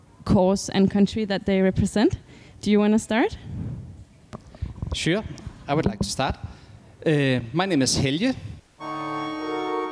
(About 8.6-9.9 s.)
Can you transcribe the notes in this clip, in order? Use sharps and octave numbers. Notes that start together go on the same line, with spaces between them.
A2 D3 D#4 C#6
F#4 A4 A#4